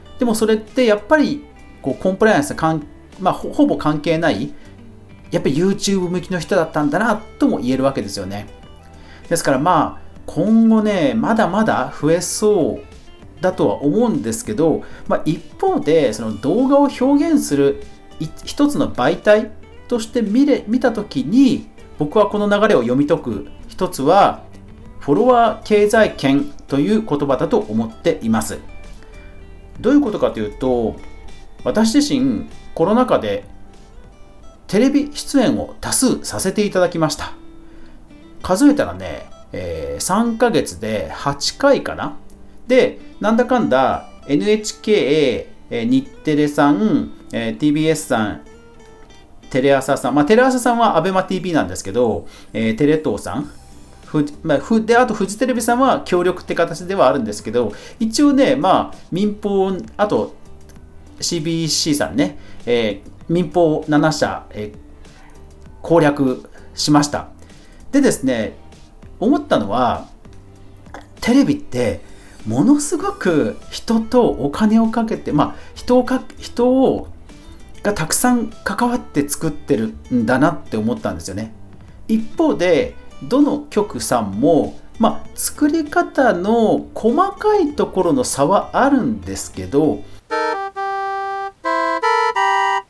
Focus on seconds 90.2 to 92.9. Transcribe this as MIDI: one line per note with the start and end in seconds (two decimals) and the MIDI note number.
90.31 90.53 63
90.31 90.53 69
90.31 90.53 70
90.53 90.67 67
90.76 91.47 67
91.65 91.97 64
91.65 91.97 72
92.03 92.30 69
92.03 92.30 70
92.03 92.30 83
92.36 92.78 67
92.36 92.78 82
92.36 92.78 83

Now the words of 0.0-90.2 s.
でもそれってやっぱりこうコンプライアンスかん、まあ、ほぼ関係ない やっぱり YouTube 向きの人だったんだなとも言えるわけですよね。ですからまあ今後ねまだまだ増えそうだとは思うんですけど、まあ、一方でその動画を表現する一つの媒体として見れ見た時に僕はこの流れを読み解く一つはフォロワー経済圏という言葉だと思っています。どういうことかというと、私自身コロナ禍でテレビ出演を多数させていただきました。数えたらね、えー、3ヶ月で8回かな。で、なんだかんだ NHK、え、日テレさん、え、TBS さん、テレ朝さん、まあ、テレ朝さんは ABEMATV なんですけど、え、テレ東さん、ふまあ、ふであとフジテレビさんは協力って形ではあるんですけど一応ねまあ民放あと CBC さんね、えー、民放7社、えー、攻略しました。でですね思ったのはテレビってものすごく人とお金をかけてまあ人をか人をがたくさん関わって作ってるんだなって思ったんですよね一方でどの局さんも、まあ、作り方の細かいところの差はあるんですけど、